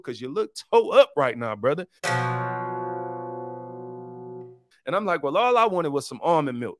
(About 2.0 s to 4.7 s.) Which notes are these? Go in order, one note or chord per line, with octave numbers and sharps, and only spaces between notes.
B2 D#3 F3 F#3